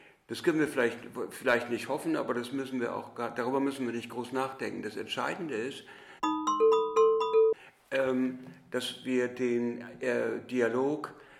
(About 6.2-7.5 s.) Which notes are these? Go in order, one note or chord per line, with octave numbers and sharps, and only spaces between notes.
D#4 B5 D#6
C6 E6
A4
B5 D#6
A4 C6 E6
B5 D#6
A4